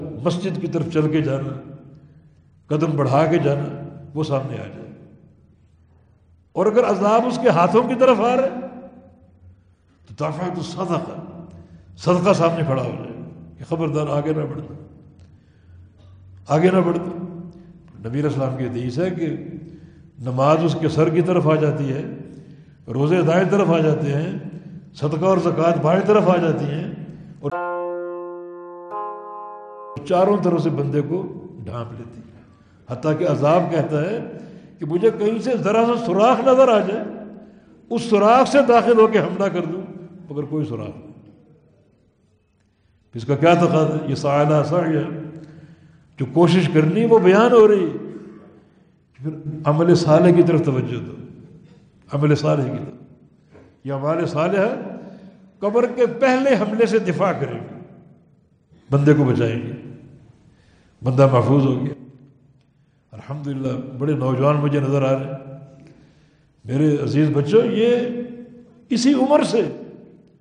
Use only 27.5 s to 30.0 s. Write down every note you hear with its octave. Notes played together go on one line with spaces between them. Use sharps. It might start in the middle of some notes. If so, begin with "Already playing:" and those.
F3
G#3